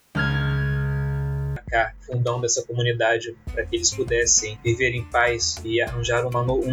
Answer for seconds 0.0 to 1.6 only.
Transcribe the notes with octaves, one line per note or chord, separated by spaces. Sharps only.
C#2 F6 G#6